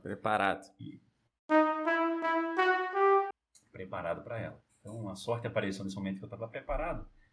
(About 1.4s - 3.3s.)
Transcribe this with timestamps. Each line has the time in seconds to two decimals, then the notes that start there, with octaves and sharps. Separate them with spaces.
1.50 D#4
1.86 E4
2.22 E4
2.57 F#4
2.94 G4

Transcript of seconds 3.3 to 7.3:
preparado para ela. Então, a sorte apareceu nesse momento que eu estava preparado